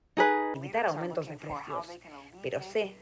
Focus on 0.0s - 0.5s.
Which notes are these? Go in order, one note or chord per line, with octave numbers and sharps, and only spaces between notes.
D#4 G#4 B4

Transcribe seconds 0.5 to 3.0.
evitar aumentos de precios. Pero sé